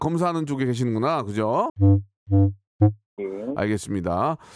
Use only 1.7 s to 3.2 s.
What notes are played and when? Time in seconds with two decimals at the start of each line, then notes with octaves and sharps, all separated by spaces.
1.79 G2
2.30 G2
2.81 G#2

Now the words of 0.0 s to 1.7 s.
검사하는 쪽에 계시는구나. 그죠?